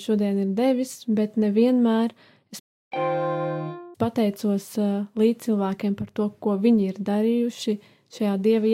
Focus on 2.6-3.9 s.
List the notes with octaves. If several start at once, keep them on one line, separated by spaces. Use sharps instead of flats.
D#3 F4 C5 G5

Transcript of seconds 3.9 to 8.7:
pateicos līdz cilvēkiem par to, ko viņi ir darījuši šajā Dieva